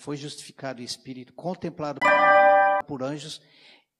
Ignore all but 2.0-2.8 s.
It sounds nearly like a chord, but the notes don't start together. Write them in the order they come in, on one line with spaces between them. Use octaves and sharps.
B5 D5 G5